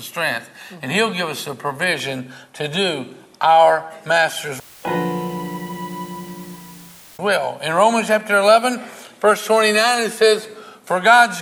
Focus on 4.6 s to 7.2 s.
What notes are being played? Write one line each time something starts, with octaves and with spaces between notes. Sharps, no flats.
A#1 D3 F#3 F4 B4 G#5 A#5 B5